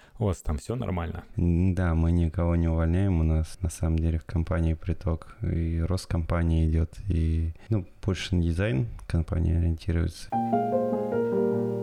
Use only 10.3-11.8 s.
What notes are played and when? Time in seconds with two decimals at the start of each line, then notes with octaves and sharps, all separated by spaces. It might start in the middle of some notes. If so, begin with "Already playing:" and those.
10.32 A#2 G5
10.52 G#3 F5
10.72 A#2 C5
10.92 G#3 G#4
11.12 A#2 A#4
11.32 G3 A#3
11.52 A#2